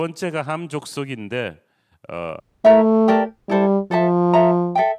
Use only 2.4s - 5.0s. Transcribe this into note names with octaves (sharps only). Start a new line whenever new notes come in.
A3 E4 A#4 E5 A#5
G4 A#4 D5 A5
G3 E4 A4 C5
F3 A4 C5 E5 A5
A4 E5 A#5
A4 E5 G5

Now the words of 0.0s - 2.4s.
번째가 함 족속인데 어,